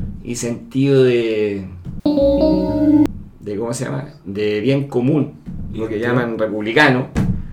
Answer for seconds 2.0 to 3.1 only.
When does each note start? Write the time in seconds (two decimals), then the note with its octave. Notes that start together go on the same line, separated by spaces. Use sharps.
2.06 F#3 D4
2.17 A#1 C#4
2.38 F#3 D#4
2.52 F#3
2.69 A2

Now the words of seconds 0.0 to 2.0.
y sentido de,